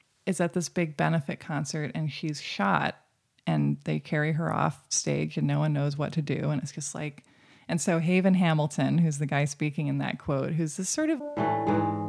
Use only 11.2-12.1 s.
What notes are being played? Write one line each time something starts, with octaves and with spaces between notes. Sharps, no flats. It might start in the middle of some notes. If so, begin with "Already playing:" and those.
Already playing: D4
A2 E3 A3
G#2 E3 G#3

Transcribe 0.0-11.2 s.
is at this big benefit concert and she's shot and they carry her off stage and no one knows what to do. And it's just like, and so Haven Hamilton, who's the guy speaking in that quote, who's this sort of